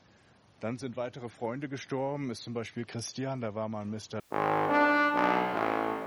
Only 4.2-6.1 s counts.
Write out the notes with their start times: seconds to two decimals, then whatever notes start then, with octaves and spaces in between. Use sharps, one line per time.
4.31 G#1
4.69 D4
5.14 B1
5.53 A1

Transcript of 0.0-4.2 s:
dann sind weitere Freunde gestorben, ist zum Beispiel Christian, da war mal ein Mr.